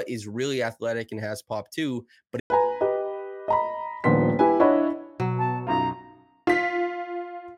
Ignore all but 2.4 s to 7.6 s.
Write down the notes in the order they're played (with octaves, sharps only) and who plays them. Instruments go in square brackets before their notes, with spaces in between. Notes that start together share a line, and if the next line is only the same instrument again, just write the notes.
[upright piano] B4 G#5 A#5
G4 B4 D#5
D#5 A#5 B5
D#1 A#1 D#3 B3 C6 B6
E4 G4 B4 G#5
D4 E4 C#5 D#5 F#5 B5
[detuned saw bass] B2 [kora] F#3
[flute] A5
[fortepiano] B1 F#2 F4 [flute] A#5
[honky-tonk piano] F4 B6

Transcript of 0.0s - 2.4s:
is really athletic and has pop too, but